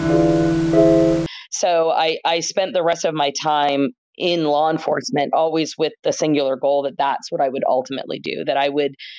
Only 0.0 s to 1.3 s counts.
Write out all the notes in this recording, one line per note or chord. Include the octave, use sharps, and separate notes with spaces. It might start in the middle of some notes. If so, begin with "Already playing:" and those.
Already playing: D3 E3
F4 G#4 B4 D5 F5
E4 G#4 C5 E5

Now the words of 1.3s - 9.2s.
So I, I spent the rest of my time in law enforcement always with the singular goal that that's what I would ultimately do that I would